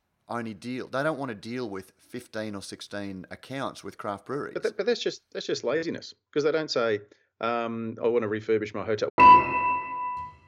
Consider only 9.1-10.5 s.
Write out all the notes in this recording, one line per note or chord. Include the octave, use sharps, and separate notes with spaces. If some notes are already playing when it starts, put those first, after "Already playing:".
B5 E7